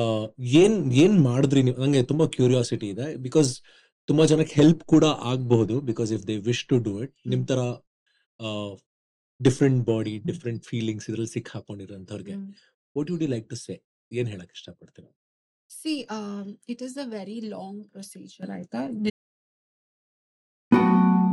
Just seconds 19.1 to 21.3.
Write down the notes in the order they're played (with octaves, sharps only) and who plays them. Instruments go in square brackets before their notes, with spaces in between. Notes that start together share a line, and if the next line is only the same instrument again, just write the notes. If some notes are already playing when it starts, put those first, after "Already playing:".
[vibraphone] F#3 A3 [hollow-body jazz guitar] B3 F#4 G5